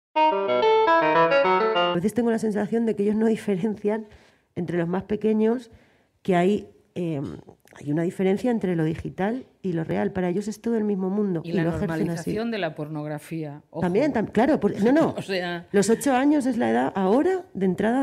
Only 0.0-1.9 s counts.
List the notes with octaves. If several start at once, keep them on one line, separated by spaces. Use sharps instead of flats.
D#4
G3
B2
A4
E4
D#3
E3
C#4
F#3
A3
F3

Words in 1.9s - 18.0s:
veces tengo la sensación de que ellos no diferencian entre los más pequeños que hay, eh, hay una diferencia entre lo digital y lo real. Para ellos es todo el mismo mundo. Y, y la lo ejercen así. normalización de la pornografía. Ojo. También, tam- claro, por- no, no. O sea- Los ocho años es la edad ahora de entrada